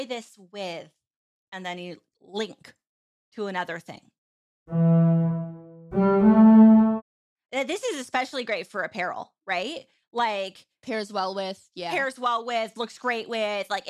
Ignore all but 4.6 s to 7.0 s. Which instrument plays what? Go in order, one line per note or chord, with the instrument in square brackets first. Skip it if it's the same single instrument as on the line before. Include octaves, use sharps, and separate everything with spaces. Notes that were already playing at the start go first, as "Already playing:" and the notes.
[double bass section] E3
G3
A3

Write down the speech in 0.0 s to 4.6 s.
this with, and then you link to another thing.